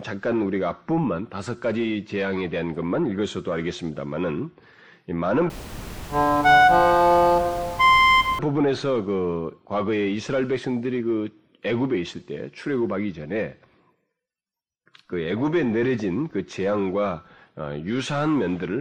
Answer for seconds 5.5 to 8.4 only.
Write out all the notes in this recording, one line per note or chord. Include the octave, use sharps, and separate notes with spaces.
D3
F#5
F3
C6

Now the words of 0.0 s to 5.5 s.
잠깐 우리가 앞부분만 다섯 가지 재앙에 대한 것만 읽어서도 알겠습니다만은 많은